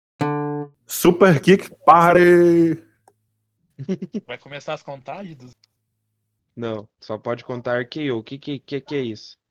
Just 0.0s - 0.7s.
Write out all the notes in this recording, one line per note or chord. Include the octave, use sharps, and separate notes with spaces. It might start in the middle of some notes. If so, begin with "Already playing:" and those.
D3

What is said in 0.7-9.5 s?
Super Kick Party! Vai começar as contagens dos. Não, só pode contar KO. O que, que, que, que é isso?